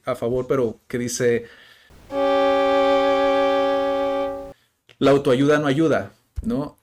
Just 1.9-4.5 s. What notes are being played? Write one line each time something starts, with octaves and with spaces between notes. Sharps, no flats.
C#4 G4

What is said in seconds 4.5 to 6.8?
la autoayuda no ayuda, ¿no?